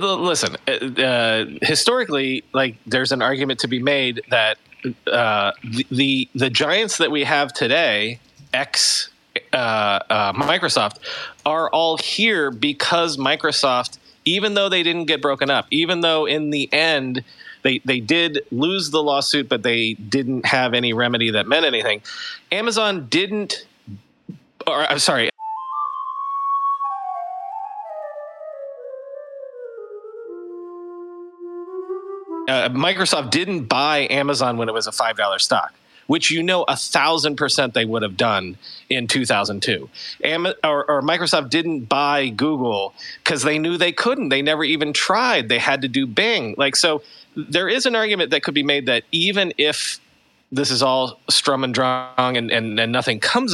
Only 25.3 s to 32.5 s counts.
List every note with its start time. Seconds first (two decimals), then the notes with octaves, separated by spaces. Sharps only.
25.39 A5
25.57 C6
25.72 D6
25.84 C#6
25.93 C6
26.04 C#6
26.83 G#5
26.89 G5
27.03 F#5
27.14 F5
27.27 F#5
27.40 G5
27.52 A5
27.59 G5
27.65 G#5
27.77 G#5
27.84 E5
27.90 D#5
28.03 D5
28.15 D5
28.28 E5
28.40 D#5
28.53 C#5
28.77 B4
28.84 C#5
28.90 C5
29.02 C#5
29.15 D5
29.27 C#5
29.40 C5
29.52 B4
29.64 A#4
29.78 G#4
29.90 G#4
30.02 A4
30.15 A#4
30.27 F4
31.40 F4
31.66 F#4
31.80 F#4
31.90 G4
32.03 G4
32.28 E4